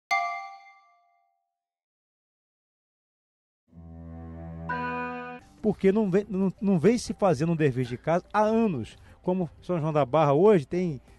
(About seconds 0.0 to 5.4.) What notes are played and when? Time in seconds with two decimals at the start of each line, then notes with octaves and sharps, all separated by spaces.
0.11 F5 G5 D6 C7
3.73 E2
4.69 B3 B5 F#6 G6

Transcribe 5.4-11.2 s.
Porque não vem, não, não vem se fazendo um dever de casa há anos como São João da Barra hoje tem